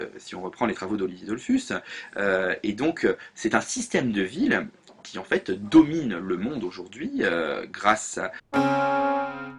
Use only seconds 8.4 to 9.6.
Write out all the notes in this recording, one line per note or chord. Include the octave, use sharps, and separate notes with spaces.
C#3 C4 C#4